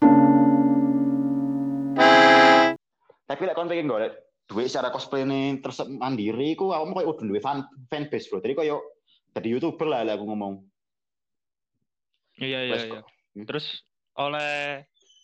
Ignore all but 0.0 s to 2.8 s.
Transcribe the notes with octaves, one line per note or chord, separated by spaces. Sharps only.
C#3 A#3 D4
C4 E4 G#4